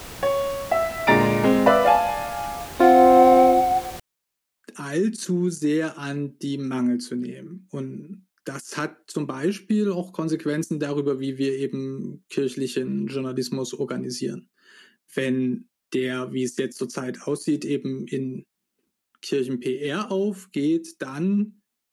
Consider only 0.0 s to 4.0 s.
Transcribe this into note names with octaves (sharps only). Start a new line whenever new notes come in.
C#5
E5
D2 A#2 G#3 A#5 A6 D7
G#3 C4
B4 D5 E5 F5 B5
D5 F5 G#5 A5
C4 F4 F#5